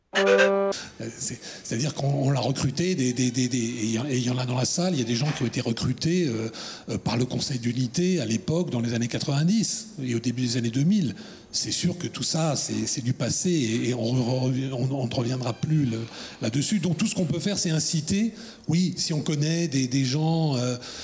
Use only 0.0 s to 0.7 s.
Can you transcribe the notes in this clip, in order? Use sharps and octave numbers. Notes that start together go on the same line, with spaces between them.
G3 D5
B4
C5